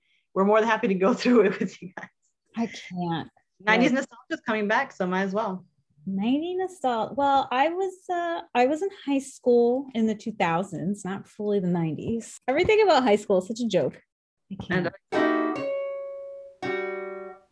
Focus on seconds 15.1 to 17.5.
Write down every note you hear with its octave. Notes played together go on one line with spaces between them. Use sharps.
A#3 D#4 E4 F#4 G4 A4
C#5
G3 F#4